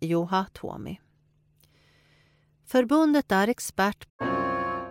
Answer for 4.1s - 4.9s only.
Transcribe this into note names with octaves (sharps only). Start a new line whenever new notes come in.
C2 F#2 C4 F4 C#5